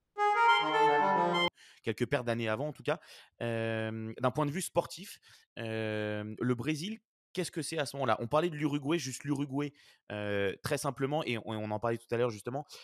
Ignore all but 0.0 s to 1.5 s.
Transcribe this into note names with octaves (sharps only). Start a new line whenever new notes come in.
G#4
A#4
C6
D#3
A4
D3
G3
F3
C6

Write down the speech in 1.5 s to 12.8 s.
quelques paires d'années avant en tout cas. D'un point de vue sportif, le Brésil qu'est-ce que c'est à ce moment-là? On parlait de l'Uruguay, juste l'Uruguay, euh, très simplement, et on, en parlait tout à l'heure justement.